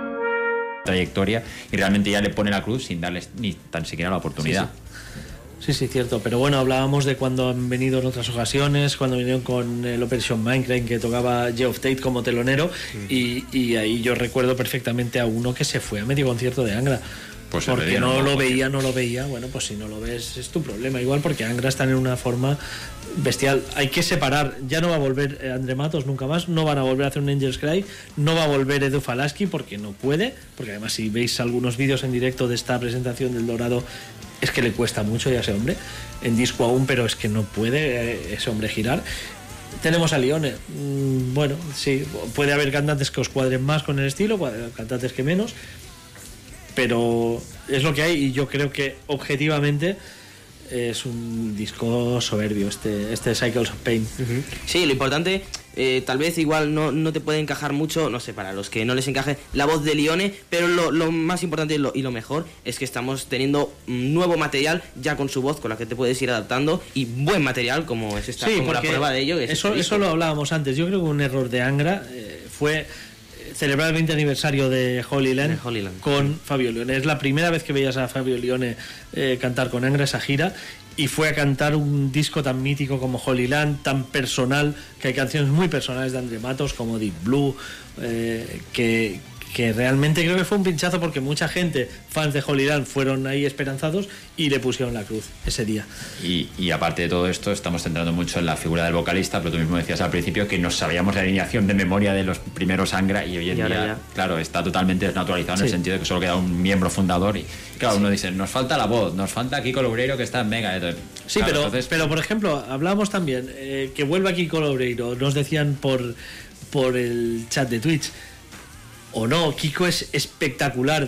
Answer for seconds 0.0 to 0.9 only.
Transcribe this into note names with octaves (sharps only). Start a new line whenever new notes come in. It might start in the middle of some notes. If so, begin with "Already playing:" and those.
Already playing: A#3 C#4
A#4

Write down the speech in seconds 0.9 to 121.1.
trayectoria y realmente ya le pone la cruz sin darles ni tan siquiera la oportunidad. Sí, sí, cierto. Pero bueno, hablábamos de cuando han venido en otras ocasiones, cuando vinieron con el Operation Minecraft que tocaba Geoff Tate como telonero. Y, y ahí yo recuerdo perfectamente a uno que se fue a medio concierto de Angra. Pues porque no un lo poco, veía, no lo veía. Bueno, pues si no lo ves es tu problema. Igual porque Angra están en una forma bestial. Hay que separar. Ya no va a volver eh, André Matos nunca más. No van a volver a hacer un Angels Cry. No va a volver Edu Falaski porque no puede. Porque además si veis algunos vídeos en directo de esta presentación del Dorado es que le cuesta mucho ya ese hombre. En disco aún, pero es que no puede eh, ese hombre girar. Tenemos a Lione. Mm, bueno, sí, puede haber cantantes que os cuadren más con el estilo, cantantes que menos pero es lo que hay y yo creo que objetivamente es un disco soberbio este, este Cycles of Pain. Sí, lo importante, eh, tal vez igual no, no te puede encajar mucho, no sé, para los que no les encaje la voz de Lione, pero lo, lo más importante y lo, y lo mejor es que estamos teniendo nuevo material ya con su voz, con la que te puedes ir adaptando, y buen material como es esta, Sí, como la prueba de ello. es eso, este eso lo hablábamos antes. Yo creo que un error de Angra eh, fue celebrar el 20 aniversario de Holy Land, De Holy Land. con Fabio Leone. Es la primera vez que veías a Fabio Leone eh, cantar con Angra esa gira y fue a cantar un disco tan mítico como Holy Land, tan personal, que hay canciones muy personales de André Matos como Deep Blue, eh, que, que realmente creo que fue un pinchazo porque mucha gente, fans de Holy Land, fueron ahí esperanzados y le pusieron la cruz ese día. Y, y aparte de todo esto, estamos centrando mucho en la figura del vocalista, pero tú mismo decías al principio que no sabíamos la alineación de memoria de los primeros Angra y hoy en Y día, ya. claro, está totalmente desnaturalizado en el sentido de que solo queda un miembro fundador y claro, uno dice, nos falta la voz, nos falta Kiko Loureiro que está en Mega. Entonces, Sí, claro, pero, entonces- pero por ejemplo, hablábamos también eh, que vuelva aquí Colobreiro, nos decían por, por el chat de Twitch. O no, Kiko es espectacular.